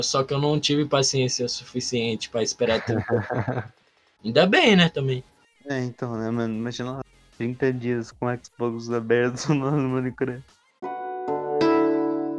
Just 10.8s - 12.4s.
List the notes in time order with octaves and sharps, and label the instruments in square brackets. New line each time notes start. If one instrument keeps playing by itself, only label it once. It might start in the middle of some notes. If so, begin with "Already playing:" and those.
[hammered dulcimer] F#4 B4 F#5
D3
[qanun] E4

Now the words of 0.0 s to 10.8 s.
Só que eu não tive paciência suficiente pra esperar 30 Ainda bem, né, também. É, então, né, mano? Imagina lá, 30 dias com Xbox aberto no Minecraft.